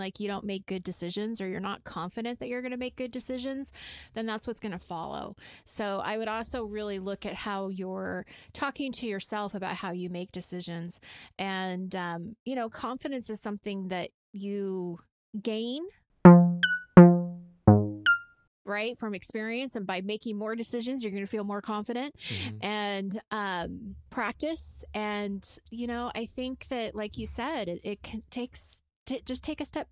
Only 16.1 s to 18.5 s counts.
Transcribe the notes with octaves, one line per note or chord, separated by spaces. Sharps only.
F3
F#6
F3
G#2
F6